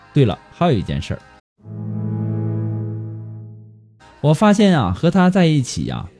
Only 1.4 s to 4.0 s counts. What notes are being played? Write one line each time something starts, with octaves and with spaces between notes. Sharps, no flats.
A2 E3 G#3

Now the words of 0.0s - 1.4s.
对了，还有一件事儿，